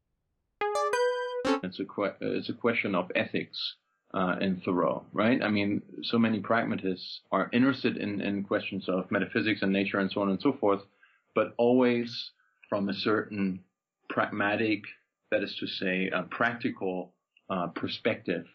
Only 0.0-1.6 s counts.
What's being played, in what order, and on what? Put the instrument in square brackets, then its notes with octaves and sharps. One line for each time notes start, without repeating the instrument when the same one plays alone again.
[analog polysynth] G#4
[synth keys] D5
[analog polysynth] B4 [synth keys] G6
[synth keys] C4 C#4 A4